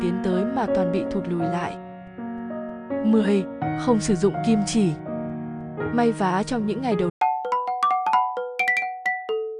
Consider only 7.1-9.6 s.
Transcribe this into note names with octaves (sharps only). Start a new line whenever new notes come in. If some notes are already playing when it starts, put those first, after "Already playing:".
F#5 A5
B4
B5
F#5
D6
F#5
A5
F#5 B5
B4
F#5 D7
B6
D7
F#5
F#5 B6
A4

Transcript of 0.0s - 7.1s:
tiến tới mà toàn bị thụt lùi lại. 10. Không sử dụng kim chỉ May vá trong những ngày đầu